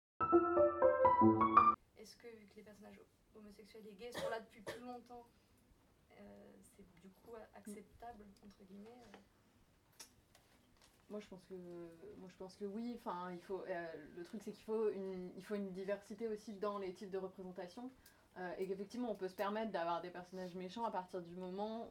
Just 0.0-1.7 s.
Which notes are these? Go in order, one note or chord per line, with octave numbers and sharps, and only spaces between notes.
E6
F4
D5
C5
B5
A2
C#6
D6